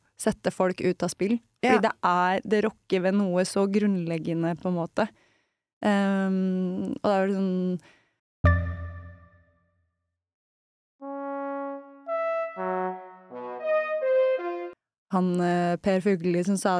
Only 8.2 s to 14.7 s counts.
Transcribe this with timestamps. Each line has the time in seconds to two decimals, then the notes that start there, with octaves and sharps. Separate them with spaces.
8.44 F2 D5 A6
11.02 C#4
12.08 E5
12.58 F#3
13.30 B2
13.60 D#5
14.02 C5
14.38 F4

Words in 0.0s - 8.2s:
sette folk ut av spill. Ja. Fordi det er Det rokker ved noe så grunnleggende, på en måte. Um, og det er jo sånn